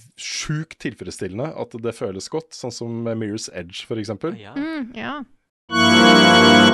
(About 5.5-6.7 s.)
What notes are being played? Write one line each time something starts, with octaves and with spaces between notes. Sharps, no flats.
G2 F3 A#3 E4 C#6 F#6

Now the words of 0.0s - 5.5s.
sjukt tilfredsstillende at det føles godt, sånn som Mirror's Edge, for eksempel. Mm, ja.